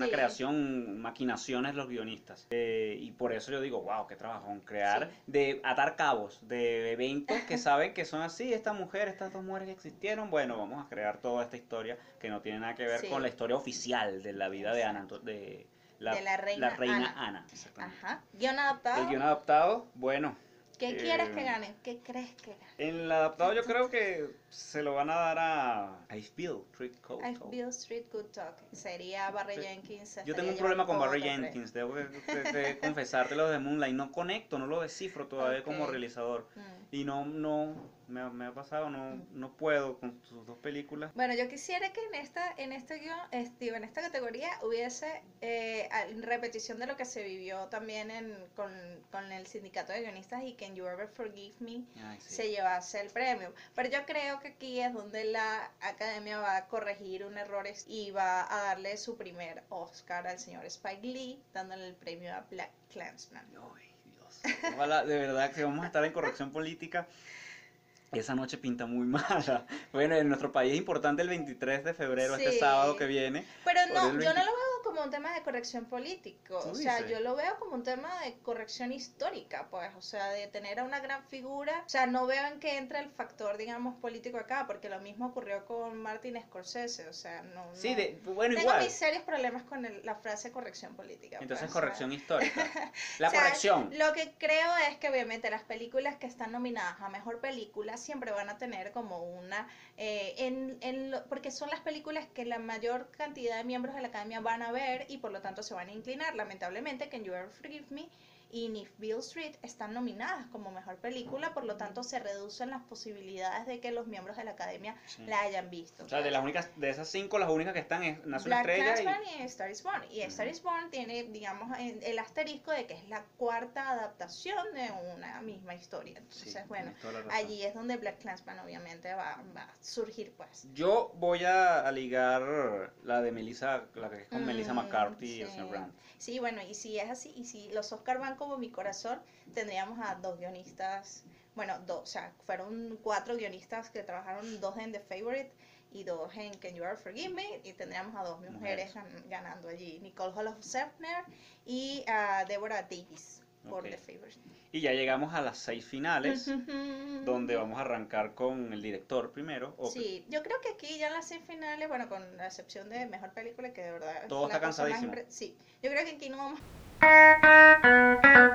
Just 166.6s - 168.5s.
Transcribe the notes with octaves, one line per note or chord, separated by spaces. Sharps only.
D#4
D#4
B3
C#4
B3